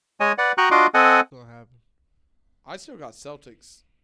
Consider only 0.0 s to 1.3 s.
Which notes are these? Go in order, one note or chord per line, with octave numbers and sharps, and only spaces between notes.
G#3 C#5 D#5 G#5
B4 D5 F#5
F#4 G5 A#5 C#6 D#6 F#6
D4 F4 F#4 D#5 C6 D6
C4 A4 D#5 F#5 G#5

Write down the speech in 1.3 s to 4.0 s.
gonna happen. I still got Celtics.